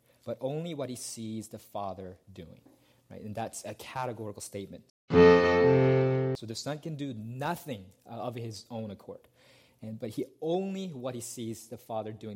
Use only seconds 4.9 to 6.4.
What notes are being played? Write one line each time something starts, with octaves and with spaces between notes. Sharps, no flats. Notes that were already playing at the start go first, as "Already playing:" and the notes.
F2 A4 D#5
C3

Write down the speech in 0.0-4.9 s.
but only what he sees the Father doing. Right? And that's a categorical statement.